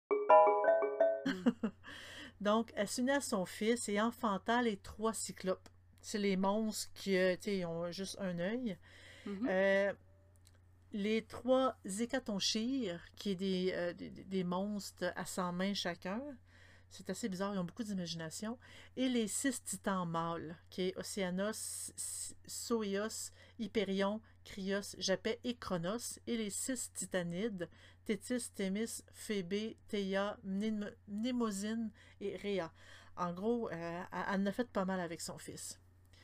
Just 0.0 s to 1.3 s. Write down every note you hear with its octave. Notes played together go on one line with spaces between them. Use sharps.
G#4
B4 D#5 G#5 B5
G#4
C#5 E5
G#4
C#5 E5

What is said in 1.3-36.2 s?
Mm. Donc, elle s'unit à son fils et enfanta les trois cyclopes. C'est les monstres qui euh, ont juste un œil. Mm-hmm. Euh, les trois Zécatonchires, qui est des, euh, des, monstres à 100 mains chacun, c'est assez bizarre, ils ont beaucoup d'imagination, et les six titans mâles, qui est Océanos, Soios, Hyperion, Krios, Japet et Chronos, et les six titanides, Tétis, Thémis, Phébé, Théia, Mnémosine et Rhea. En gros, euh, elle en fait pas mal avec son fils.